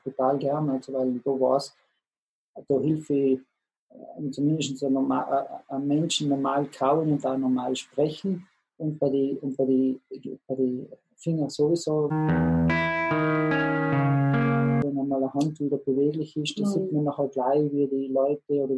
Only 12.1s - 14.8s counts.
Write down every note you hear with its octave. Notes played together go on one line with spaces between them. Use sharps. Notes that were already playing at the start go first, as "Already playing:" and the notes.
Already playing: D#3
E2
E4
D#3
C#4
C#3
A#3